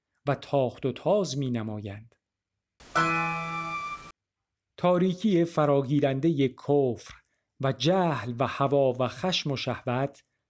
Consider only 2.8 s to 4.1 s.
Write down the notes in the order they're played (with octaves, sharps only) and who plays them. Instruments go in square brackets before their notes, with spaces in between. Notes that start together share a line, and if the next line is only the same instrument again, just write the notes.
[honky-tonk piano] E3 [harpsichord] E5 A5 [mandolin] G#5 C6 F#6 [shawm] D6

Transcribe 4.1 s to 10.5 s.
تاریکی فراگیرنده کفر و جهل و هوا و خشم و شهوت